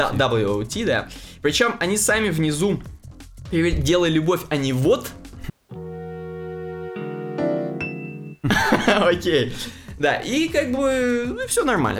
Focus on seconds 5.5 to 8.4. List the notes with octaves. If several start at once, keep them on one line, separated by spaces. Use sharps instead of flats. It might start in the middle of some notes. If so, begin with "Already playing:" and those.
B1 E2 F#4 A#4
D3 E3 G#3
F3 C4 D4 E4
E7